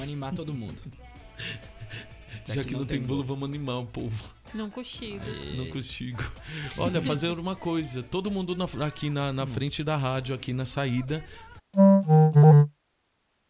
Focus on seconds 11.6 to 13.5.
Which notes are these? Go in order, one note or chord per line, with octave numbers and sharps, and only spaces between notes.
G3
D#3
D3
D#3
D3